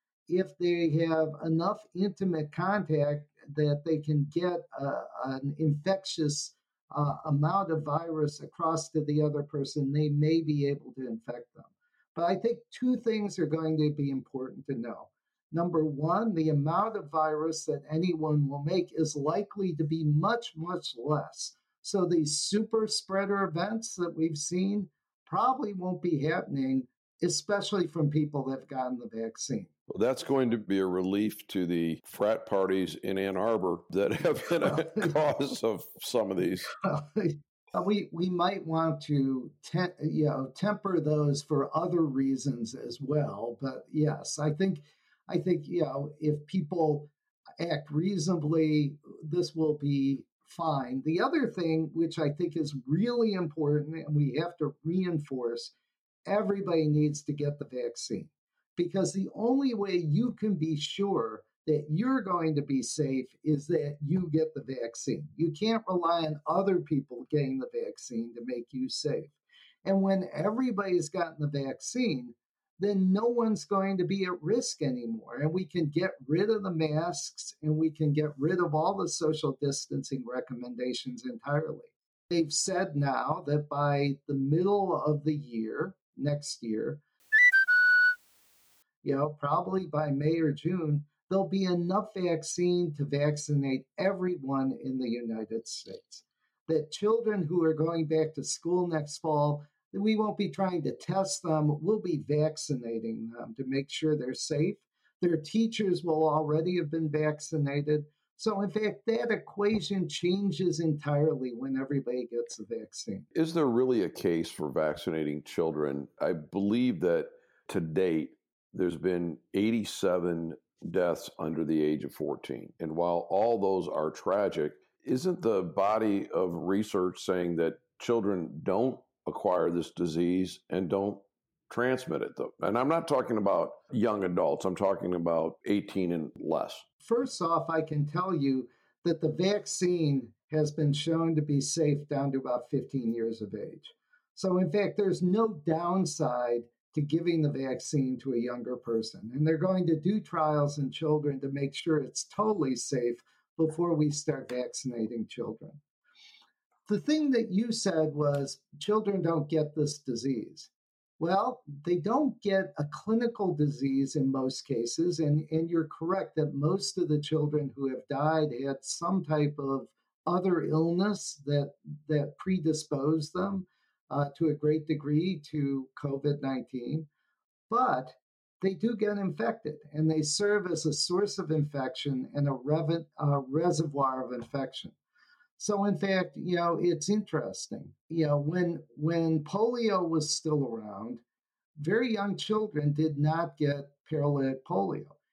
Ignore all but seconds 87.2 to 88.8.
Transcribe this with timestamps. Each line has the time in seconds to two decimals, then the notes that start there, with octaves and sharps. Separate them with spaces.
87.33 A6
87.38 B6
87.53 G6
87.68 F#6